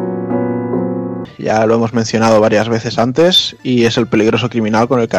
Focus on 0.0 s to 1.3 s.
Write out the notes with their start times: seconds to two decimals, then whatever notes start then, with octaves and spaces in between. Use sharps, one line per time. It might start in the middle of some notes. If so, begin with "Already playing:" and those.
Already playing: A#2 F#3 B3 C#4
0.30 A#2 B3 C#4
0.73 F#3 C4